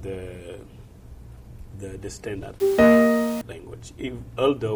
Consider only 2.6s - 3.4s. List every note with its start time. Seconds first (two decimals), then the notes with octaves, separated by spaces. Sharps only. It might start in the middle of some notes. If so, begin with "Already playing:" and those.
Already playing: G4
2.78 A#3 D#5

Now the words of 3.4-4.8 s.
language. If, although